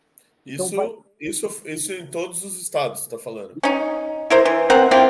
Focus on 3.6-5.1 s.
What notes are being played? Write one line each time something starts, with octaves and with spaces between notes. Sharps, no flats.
C#4 D#4
E4 A#4 C5
E3
C4 A#4 C5 F#5
A#3 C4 E4 F4